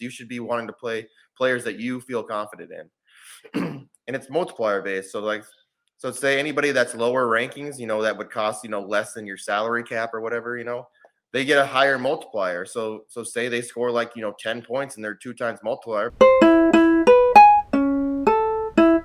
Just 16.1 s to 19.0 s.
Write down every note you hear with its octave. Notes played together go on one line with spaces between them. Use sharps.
C5
E4
E4
B4
G#5
C#4
A4
E4